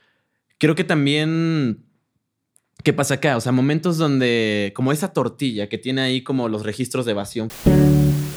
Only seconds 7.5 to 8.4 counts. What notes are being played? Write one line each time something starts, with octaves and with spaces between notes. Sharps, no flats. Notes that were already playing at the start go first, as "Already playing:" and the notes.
D2 D3 F#3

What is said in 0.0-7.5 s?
creo que también ¿Qué pasa acá? O sea, momentos donde, como esa tortilla que tiene ahí como los registros de evasión